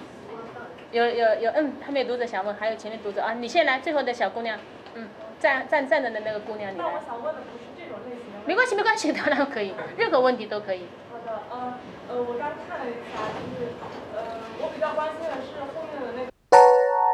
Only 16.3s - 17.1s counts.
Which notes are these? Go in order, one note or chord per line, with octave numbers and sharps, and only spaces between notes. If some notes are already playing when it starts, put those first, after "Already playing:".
B4 C#5 F#5 A5 A#5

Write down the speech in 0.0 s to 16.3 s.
有有有，嗯，还没有读者想问，还有前面读者啊，你先来，最后的小姑娘，嗯，站站站着的那个姑娘，你来我。想问的不是这种类型的。没关系，没关系，当然可以，任何问题都可以。好的，呃呃，我刚看了一下，就是呃，我比较关心的是后面